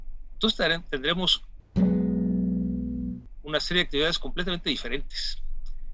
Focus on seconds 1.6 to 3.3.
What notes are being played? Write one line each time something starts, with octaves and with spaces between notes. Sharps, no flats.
B1 F#3 G#3 B3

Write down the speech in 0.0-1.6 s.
entonces tendremos